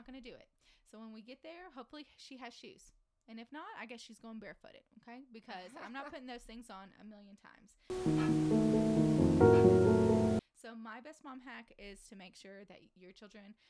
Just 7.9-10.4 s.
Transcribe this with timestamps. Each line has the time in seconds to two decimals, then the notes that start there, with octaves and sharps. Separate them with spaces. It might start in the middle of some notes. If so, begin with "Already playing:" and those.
Already playing: F#4
8.06 D#3
8.28 D#3
8.51 A3
8.73 A3
8.96 D#3
9.18 F2
9.40 A2 F#4 A#4
9.64 F#3
9.86 A3
10.09 A3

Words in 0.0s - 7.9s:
not going to do it. So when we get there, hopefully she has shoes. And if not, I guess she's going barefooted, okay? Because I'm not putting those things on a million times.